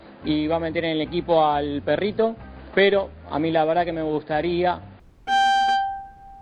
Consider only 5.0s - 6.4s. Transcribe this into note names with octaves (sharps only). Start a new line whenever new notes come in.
G5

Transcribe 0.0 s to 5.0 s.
y va a meter en el equipo al perrito, pero a mí la verdad que me gustaría